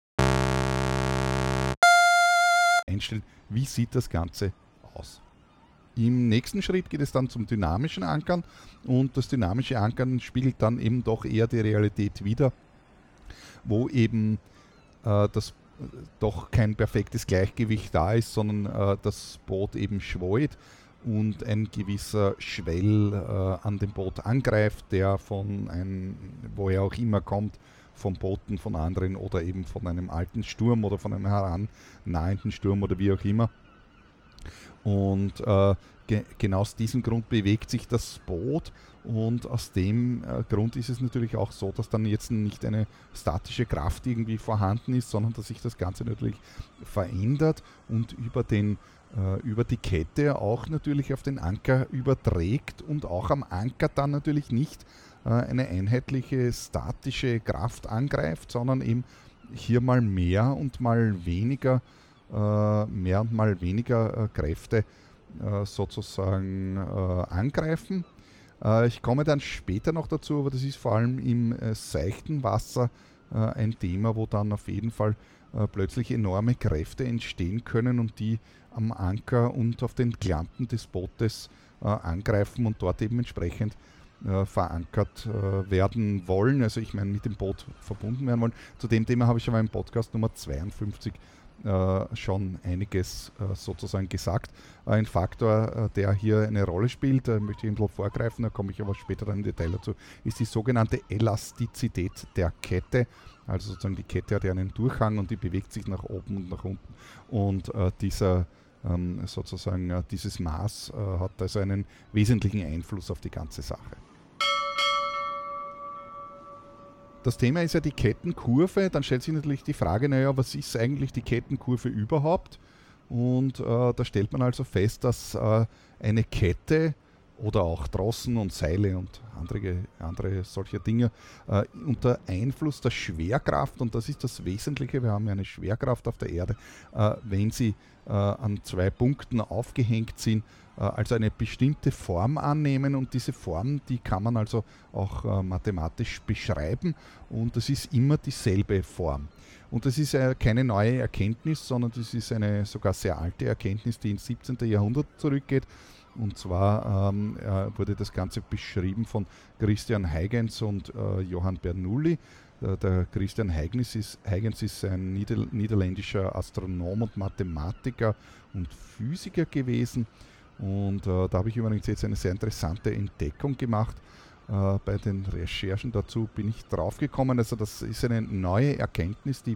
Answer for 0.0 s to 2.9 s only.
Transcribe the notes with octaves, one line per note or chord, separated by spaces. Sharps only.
C2
F5